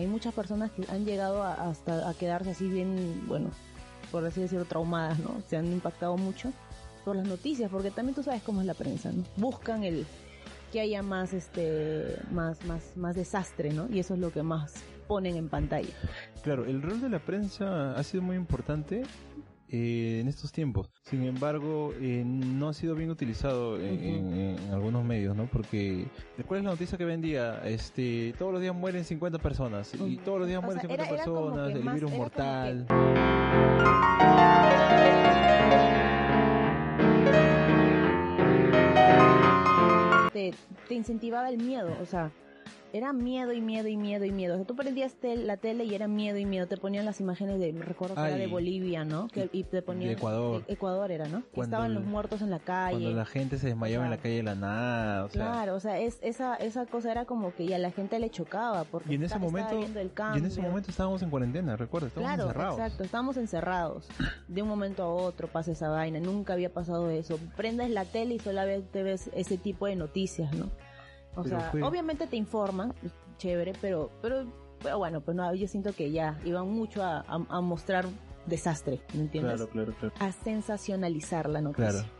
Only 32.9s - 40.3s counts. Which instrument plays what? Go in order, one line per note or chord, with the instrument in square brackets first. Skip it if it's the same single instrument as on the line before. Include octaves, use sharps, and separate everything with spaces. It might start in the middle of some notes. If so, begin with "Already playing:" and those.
Already playing: [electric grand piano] C2 C3 F3 A3 C#6
C2
C3 F3 A3
F6
F#2 C6 D#6
A#5 C#6
D#3 F#3 A3 F#5 A#5
F5 A5
F#2 F5
D#5
C#5
D#5
D#3 F#3 A3 F5
D#5
C#5 F5
C#2 C#5 F5
F5
D#5
C#3 A3
C#5 F5
C#2
C#3 A3
D#2
D#3 F#3 A3
C#5
D#2 D#5
D#3 F#3 A3
F2
C3 D#3 F#3
F2 D#5
D#5 F#5
C3 D#3 F#3
C6 D#6
F#2 C6 D#6
C6 D#6
F3 A3
C6 D#6
C#6 F6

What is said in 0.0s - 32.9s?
Hay muchas personas que han llegado hasta a quedarse así bien, bueno, por así decirlo, traumadas, ¿no? Se han impactado mucho por las noticias, porque también tú sabes cómo es la prensa, ¿no? Buscan el que haya más este más más más desastre, ¿no? Y eso es lo que más ponen en pantalla. Claro, el rol de la prensa ha sido muy importante eh, en estos tiempos. Sin embargo, eh, no ha sido bien utilizado en, Ujú. en- en algunos medios, ¿no? Porque, ¿cuál es la noticia que vendía? Este, todos los días mueren 50 personas y todos los días O mueren sea, 50 era- era como personas, el virus mortal.